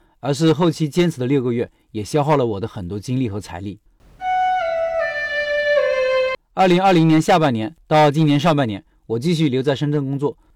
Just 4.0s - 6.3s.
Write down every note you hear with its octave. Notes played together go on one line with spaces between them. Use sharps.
F#5
E5
D5
C5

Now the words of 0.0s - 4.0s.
而是后期坚持的六个月也消耗了我的很多精力和财力。